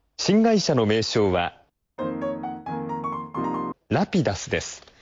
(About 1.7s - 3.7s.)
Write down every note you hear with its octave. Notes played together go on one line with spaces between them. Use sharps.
F2 D#3 A#3 D#4 C5
C#5
F#5
F2 D#3 A#3 G#5
A#5
C#6
C6
C2 C3 F3 A#3 D#4 C6
A#5
C6